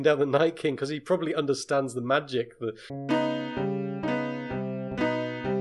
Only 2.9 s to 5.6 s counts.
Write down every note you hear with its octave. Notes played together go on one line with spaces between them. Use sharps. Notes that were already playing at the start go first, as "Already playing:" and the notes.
Already playing: C#3
B3 D#4
C#3 G3
C#3 B3 D#4
C3 G3
C3
B2 B3 D#4
C3 G3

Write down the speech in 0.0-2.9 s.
down the Night King because he probably understands the magic, the,